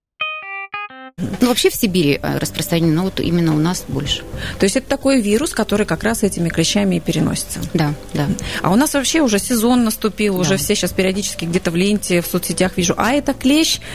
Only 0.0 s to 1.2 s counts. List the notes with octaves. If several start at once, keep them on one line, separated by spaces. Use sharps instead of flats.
D#5
G4
G#4
C4